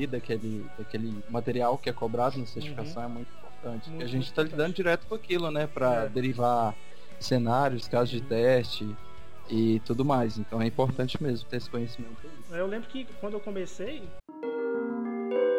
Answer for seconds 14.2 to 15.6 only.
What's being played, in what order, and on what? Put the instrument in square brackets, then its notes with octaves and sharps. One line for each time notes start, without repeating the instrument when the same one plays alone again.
[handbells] D#4
C4 A#4
G4
A#3
A#3
G4
G4
B4
D#4 C5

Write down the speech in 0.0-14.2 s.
daquele, daquele material que é cobrado na certificação uhum. é muito importante. Muito, a gente está lidando direto com aquilo, né? Para é. derivar cenários, casos de teste e tudo mais. Então é importante mesmo ter esse conhecimento. Eu lembro que quando eu comecei